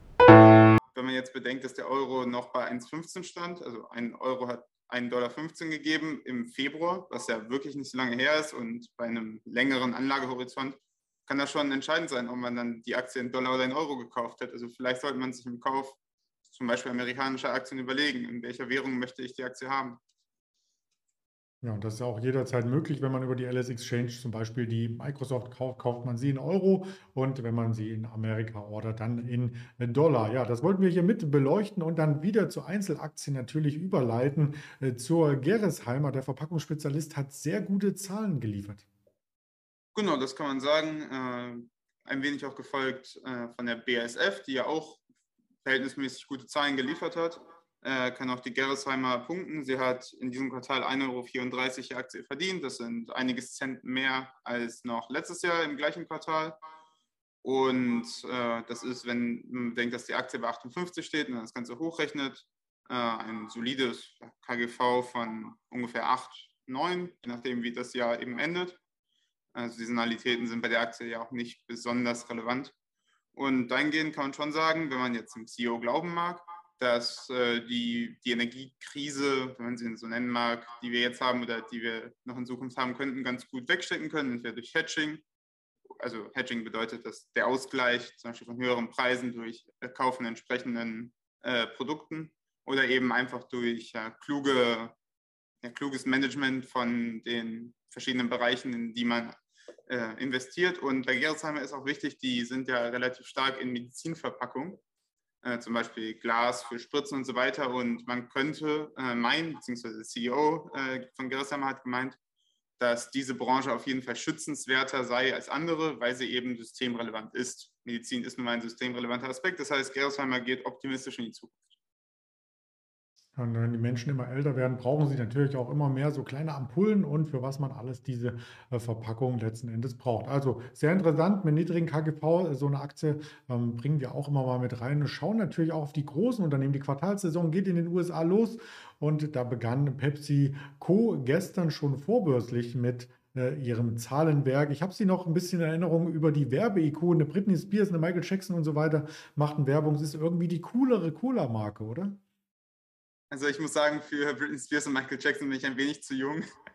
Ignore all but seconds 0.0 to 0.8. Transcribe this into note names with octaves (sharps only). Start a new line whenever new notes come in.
B4
A2